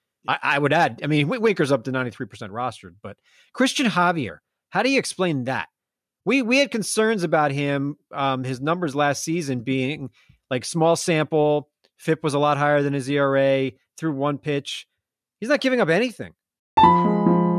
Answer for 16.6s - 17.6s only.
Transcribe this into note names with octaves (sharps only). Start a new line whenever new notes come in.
A5
F3 B5
G#3
F3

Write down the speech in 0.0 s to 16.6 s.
I, I would add, I mean, Winker's up to 93% rostered, but Cristian Javier, how do you explain that? We we had concerns about him, um, his numbers last season being like small sample, FIP was a lot higher than his ERA, through one pitch. He's not giving up anything.